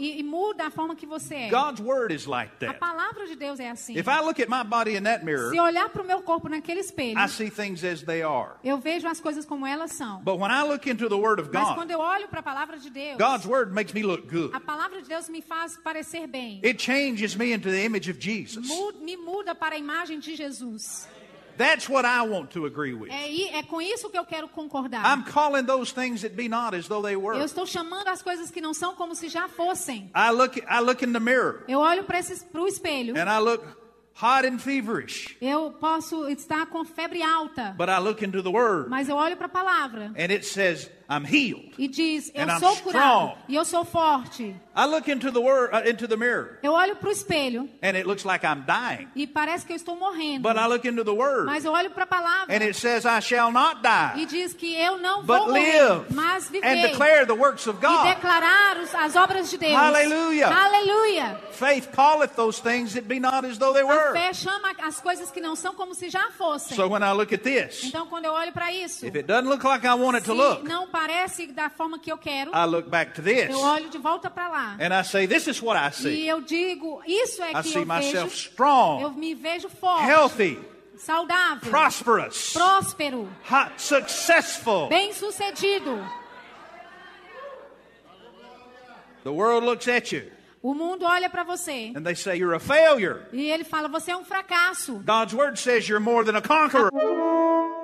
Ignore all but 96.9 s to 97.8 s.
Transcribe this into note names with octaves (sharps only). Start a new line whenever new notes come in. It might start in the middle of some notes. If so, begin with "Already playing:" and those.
C#4
D#5
A4
F4
E4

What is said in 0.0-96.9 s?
e, e muda a forma que você é. God's word is like A that. palavra de Deus é assim. If I look at my body in that mirror, Se olhar para o meu corpo naquele espelho, I see things as they are. eu vejo as coisas como elas são. But when I look into the Word of Mas God, quando eu olho para a palavra de Deus, God's Word makes me look good. a palavra de Deus me faz parecer bem. It changes me into the image of Jesus. Me muda para a imagem de Jesus. That's what I want to agree with. É, é com isso que eu quero concordar. I'm calling those things that be not as though they Eu were. estou chamando as coisas que não são como se já fossem. I look, I look in the mirror Eu olho para o espelho. and I look hot and feverish, Eu posso estar com febre alta, but I look into the Word mas eu olho para a palavra and it says I'm healed. e diz: Eu And I'm sou curado strong. e eu sou forte. I look into the Word, uh, into the mirror, Eu olho para o espelho and it looks like I'm dying. e parece que eu estou morrendo. But I look into the Word Mas eu olho para a palavra and it says I shall not die, e diz que eu não but vou morrer, live mas and viver declare the works of e God. declarar os- as obras de Deus. Aleluia. Aleluia. Faith calleth those things that be not as though they A were. fé chama as coisas que não são como se já fossem. So when I look at this, Então, quando eu olho para isso, if it doesn't look like I want it to look, não parece da forma que eu quero, I look back to this eu olho de volta para lá. and I say, This is what I E see. eu digo, isso é I que see eu myself vejo. Eu strong, me vejo forte, healthy, saudável, prosperous, próspero, hot, successful. bem-sucedido. The world looks at you O mundo olha para você and they say, You're a failure. e ele fala: você é um fracasso. God's word says you're more than a A conqueror.